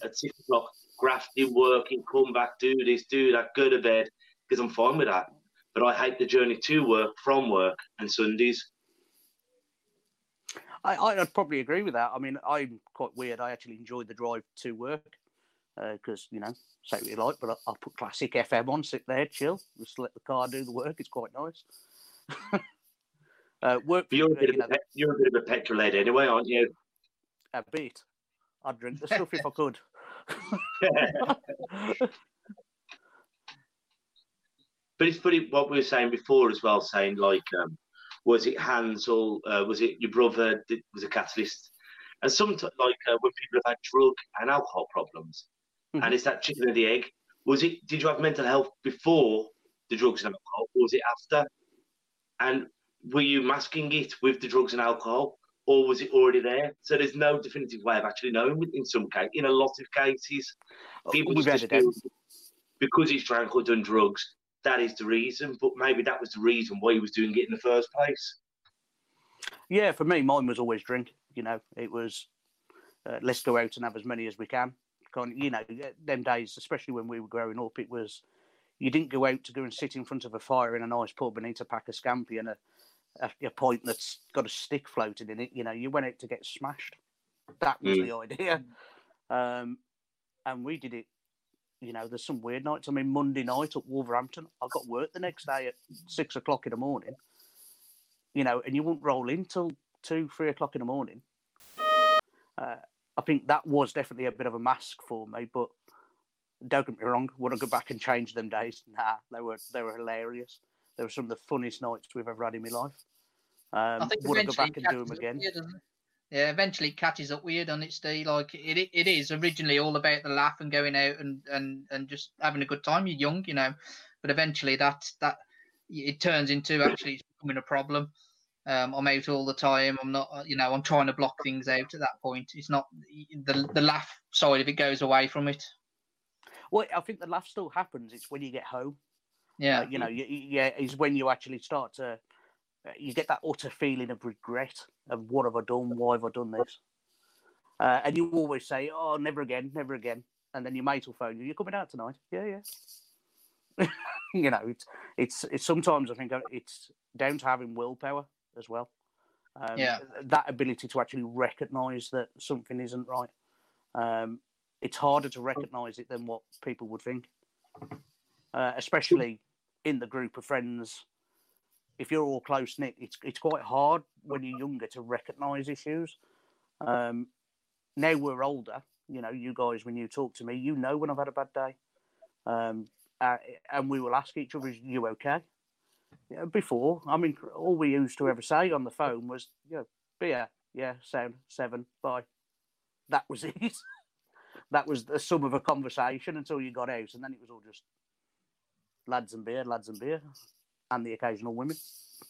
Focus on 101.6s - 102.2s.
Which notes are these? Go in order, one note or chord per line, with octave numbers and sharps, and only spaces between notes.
D#5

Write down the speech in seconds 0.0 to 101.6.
at six o'clock, grafting, working, come back, do this, do that, go to bed because I'm fine with that. But I hate the journey to work, from work, and Sundays. I, I'd probably agree with that. I mean, I'm quite weird. I actually enjoy the drive to work because, you know, say what you like, but I, I'll put classic FM on, sit there, chill, just let the car do the work. It's quite nice. uh, work, you're a bit, you of, know, a, you're a bit of a petrol head anyway, aren't you? a bit. I'd drink the stuff if I could. But it's funny what we were saying before as well, saying like, um, was it Hanzel? Uh, was it your brother that was a catalyst? And sometimes, like uh, when people have had drug and alcohol problems, Mhm. and it's that chicken and the egg. Was it? Did you have mental health before the drugs and alcohol, or was it after? And were you masking it with the drugs and alcohol, or was it already there? So there's no definitive way of actually knowing. In some case, in a lot of cases, people We've just because he's drank or done drugs, that is the reason. But maybe that was the reason why he was doing it in the first place. Yeah, for me, mine was always drink. You know, it was uh, let's go out and have as many as we can. Kind you know, them days, especially when we were growing up, it was you didn't go out to go and sit in front of a fire in a nice pub and eat a pack of scampi and a, a, a pint that's got a stick floating in it. You know, you went out to get smashed. That was Mm. the idea. Um, and we did it. You know, there's some weird nights. I mean, Monday night at Wolverhampton, I got work the next day at six o'clock in the morning you know, and you wouldn't roll in till two, three o'clock in the morning.